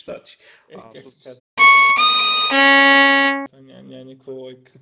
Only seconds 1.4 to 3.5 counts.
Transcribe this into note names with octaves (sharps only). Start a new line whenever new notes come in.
C#6
D#6
C#4